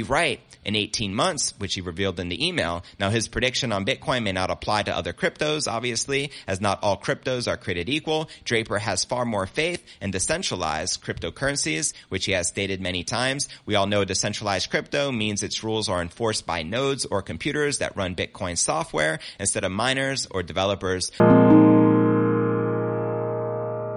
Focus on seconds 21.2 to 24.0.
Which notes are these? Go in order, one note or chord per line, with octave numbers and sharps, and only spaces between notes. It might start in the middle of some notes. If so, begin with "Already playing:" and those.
Already playing: A#2 F3 G#3
C4
D#4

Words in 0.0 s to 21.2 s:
right in 18 months, which he revealed in the email. Now his prediction on Bitcoin may not apply to other cryptos, obviously, as not all cryptos are created equal. Draper has far more faith in decentralized cryptocurrencies, which he has stated many times. We all know decentralized crypto means its rules are enforced by nodes or computers that run Bitcoin software instead of miners or developers.